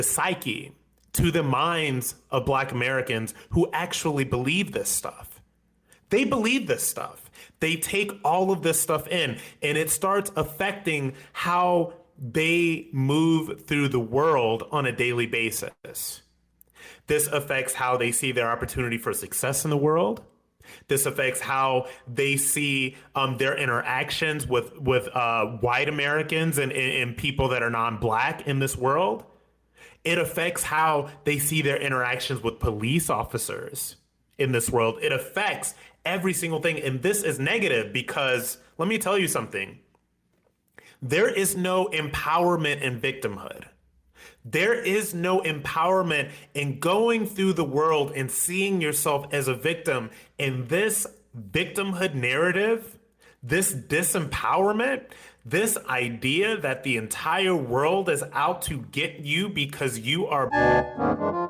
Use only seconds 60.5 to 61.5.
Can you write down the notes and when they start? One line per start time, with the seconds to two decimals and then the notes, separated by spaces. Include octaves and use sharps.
60.51 D2 B2 D4 G#5 A5
60.98 D#2 G#2 D#3 A#3 B3 C#4
61.18 F#2 E3 G#3 D4
61.31 F3 F4